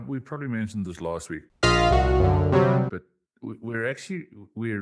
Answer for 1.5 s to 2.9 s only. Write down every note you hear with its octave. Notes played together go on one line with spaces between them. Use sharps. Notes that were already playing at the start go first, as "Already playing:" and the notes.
A#1 F4 D#5 F5 F6 B6
C2 F#4
F#2 D3
C3 F#3 G3